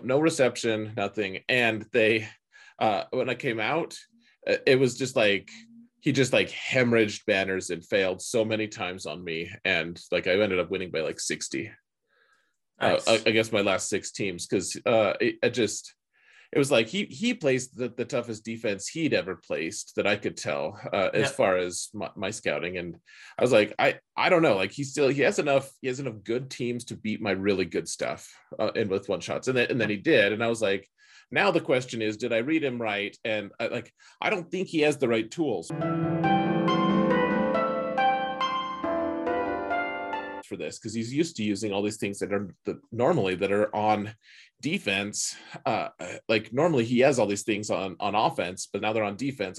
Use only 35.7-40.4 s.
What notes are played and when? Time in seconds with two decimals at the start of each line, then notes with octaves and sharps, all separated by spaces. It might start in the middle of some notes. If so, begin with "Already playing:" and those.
Already playing: D3 E3
35.81 E3 E5
36.03 D3 F3
36.24 E3 G3 G5
36.46 F3 A3
36.68 G3 B3 C6
36.89 A3 C4
37.10 C4 B4
37.21 D4
37.30 A3 C4
37.54 E5
37.98 G5
38.41 C6
38.83 B3 D4 E4
39.27 F4 B4
39.37 G4
39.46 D4 F4
39.71 F5
40.13 A5